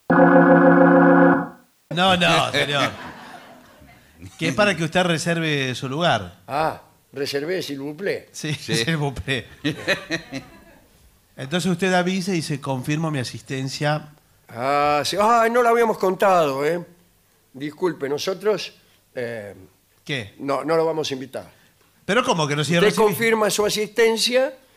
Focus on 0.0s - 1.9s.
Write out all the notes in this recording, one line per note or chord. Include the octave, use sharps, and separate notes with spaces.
F3 B3 C#4